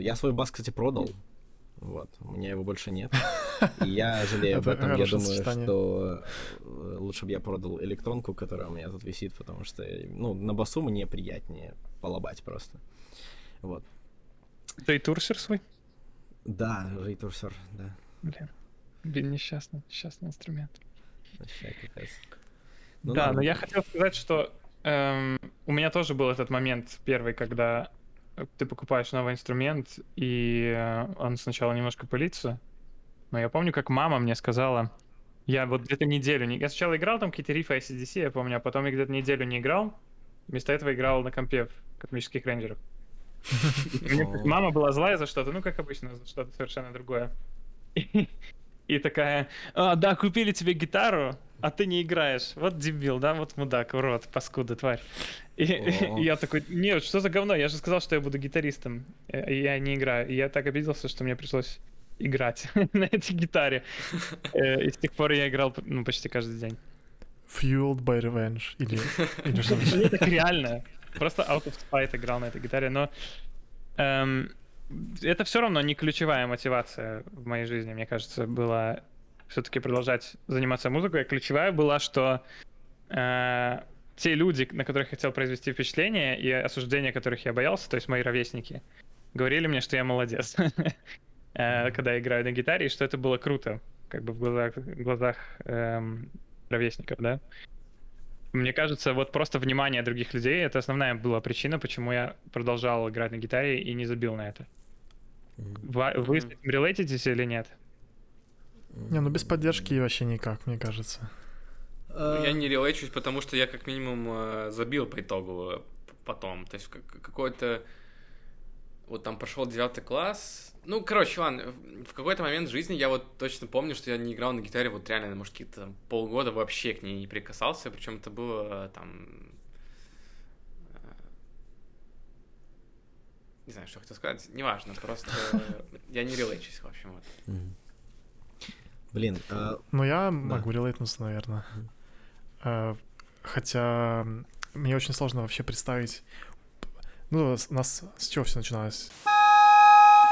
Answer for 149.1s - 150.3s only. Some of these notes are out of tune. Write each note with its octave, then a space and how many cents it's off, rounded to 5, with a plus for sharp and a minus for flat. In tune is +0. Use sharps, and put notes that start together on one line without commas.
G#5 +0 D#6 +30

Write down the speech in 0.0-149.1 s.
Я свой бас, кстати, продал. Вот, у меня его больше нет. И я жалею об Это этом. Я думаю, сочетание. что э, лучше бы я продал электронку, которая у меня тут висит, потому что, ну, на басу мне приятнее полобать просто. Вот. Ты и турсер свой? Да, рейтурсер, да. Блин. Блин, несчастный, несчастный инструмент. Вообще. Ну да, ладно. но я хотел сказать, что эм, у меня тоже был этот момент первый, когда ты покупаешь новый инструмент, и э, он сначала немножко пылится. Но я помню, как мама мне сказала, я вот где-то неделю не... Я сначала играл там какие-то рифы ACDC, я помню, а потом я где-то неделю не играл. Вместо этого играл на компе в космических рейнджеров. Мама была злая за что-то, ну, как обычно, за что-то совершенно другое. И, и такая, а, да, купили тебе гитару, а ты не играешь. Вот дебил, да, вот мудак, урод, паскуда, тварь. И, и я такой, нет, что за говно? Я же сказал, что я буду гитаристом, э, и я не играю. И я так обиделся, что мне пришлось играть на этой гитаре. Э, И с тех пор я играл ну, почти каждый день. Fueled by Revenge или, или что-то. Так реально. Просто out of spite играл на этой гитаре, но эм, это все равно не ключевая мотивация в моей жизни, мне кажется, была все-таки продолжать заниматься музыкой. Ключевая была, что э, те люди, на которых я хотел произвести впечатление, и осуждение которых я боялся, то есть мои ровесники, говорили мне, что я молодец, э, когда я играю на гитаре, и что это было круто, как бы в глазах, глазах эм, ровесников, да. Мне кажется, вот просто внимание других людей— это основная была причина, почему я продолжал играть на гитаре и не забил на это. Вы с этим релейтитесь или нет? Не, ну без поддержки вообще никак, мне кажется. Ну, Я не релейчусь, потому что я как минимум э, забил по итогу э, потом. То есть как- какой-то... Вот там прошел девятый класс. Ну, короче, ладно, в какой-то момент в жизни я вот точно помню, что я не играл на гитаре вот реально, может, какие-то там полгода вообще к ней не прикасался, причем это было э, там... э, Не знаю, что хотел сказать, неважно, просто э, я не релейчусь, в общем, вот. Блин, а, Но я могу релейтнуться, наверное. Э, Хотя мне очень сложно вообще представить... Ну, нас с чего все начиналось?